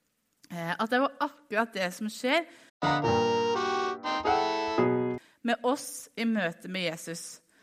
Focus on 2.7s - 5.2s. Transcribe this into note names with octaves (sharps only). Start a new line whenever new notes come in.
D3 D#5 F5 F#5 A#5 B5
G2 A#2 A#4
F#4 G4
D#4 G5 C6
E4 G#4 A4 F#5 G5
B2 F#3 G#4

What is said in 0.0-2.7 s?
eh, at det var akkurat det som skjer